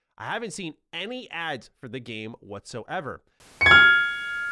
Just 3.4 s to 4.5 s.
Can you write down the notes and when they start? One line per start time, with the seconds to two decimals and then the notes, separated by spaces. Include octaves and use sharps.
3.61 C#7
3.66 G#6
3.71 F6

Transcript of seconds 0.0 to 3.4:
I haven't seen any ads for the game whatsoever.